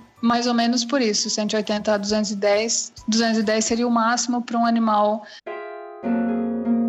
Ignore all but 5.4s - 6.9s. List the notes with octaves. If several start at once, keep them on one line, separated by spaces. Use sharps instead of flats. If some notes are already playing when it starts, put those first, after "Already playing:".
F4 G#4 E5 G5
F2 F#3 A#3 A4
G#4
A#3